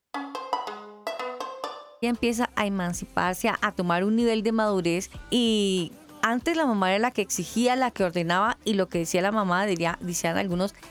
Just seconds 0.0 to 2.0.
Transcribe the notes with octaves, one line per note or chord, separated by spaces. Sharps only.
C#4
C5
B5
G#3
E5
B3
C5
D5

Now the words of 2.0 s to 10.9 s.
ya empieza a emanciparse, a tomar un nivel de madurez y antes la mamá era la que exigía, la que ordenaba y lo que decía la mamá, diría, decían algunos,